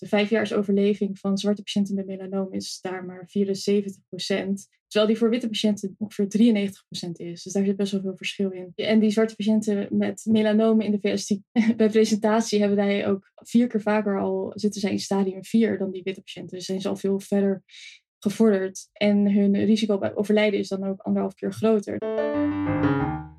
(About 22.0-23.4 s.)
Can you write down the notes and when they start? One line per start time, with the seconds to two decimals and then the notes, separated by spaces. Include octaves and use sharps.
22.02 A3
22.18 D4
22.34 G2
22.51 G2
22.66 G#1
22.83 C#3
23.00 D#2